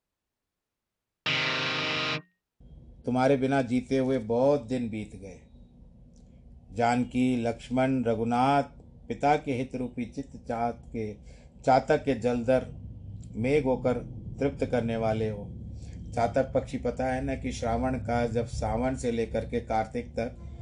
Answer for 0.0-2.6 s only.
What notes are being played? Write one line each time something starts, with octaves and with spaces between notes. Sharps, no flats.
C3 D#3